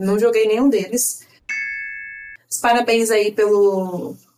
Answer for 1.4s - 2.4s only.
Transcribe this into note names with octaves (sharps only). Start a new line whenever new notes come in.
G#6 A6 C7 C#7 E7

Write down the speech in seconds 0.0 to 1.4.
Não joguei nenhum deles.